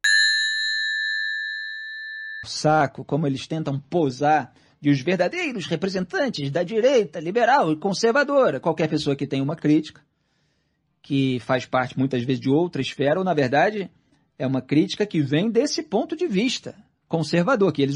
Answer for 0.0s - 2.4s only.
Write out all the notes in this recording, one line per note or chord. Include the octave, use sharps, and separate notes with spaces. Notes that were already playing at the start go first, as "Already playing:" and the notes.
G#6 A6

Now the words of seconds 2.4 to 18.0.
saco, como eles tentam posar de os verdadeiros representantes da direita liberal e conservadora, qualquer pessoa que tenha uma crítica, que faz parte muitas vezes de outra esfera, ou na verdade é uma crítica que vem desse ponto de vista conservador, que eles